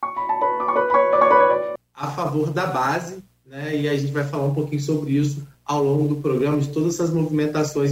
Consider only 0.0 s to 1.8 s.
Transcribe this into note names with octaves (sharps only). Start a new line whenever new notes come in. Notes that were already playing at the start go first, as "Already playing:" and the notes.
C#6
B5
A5
B4 B5
D6
C#6
B4 B5
B5
C#5 C#6
D5 D6
C#5 C#6
B4 B5
C#5
D5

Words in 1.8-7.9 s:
a favor da base, né, e a gente vai falar um pouquinho sobre isso ao longo do programa, de todas essas movimentações.